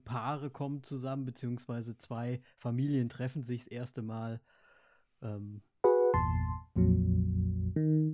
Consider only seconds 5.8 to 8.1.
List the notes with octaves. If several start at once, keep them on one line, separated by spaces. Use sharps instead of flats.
F#4 G#4 B4 F#5
G1 E2 A#2 A5 C6
A#1 F2 A#2 F#3
D#3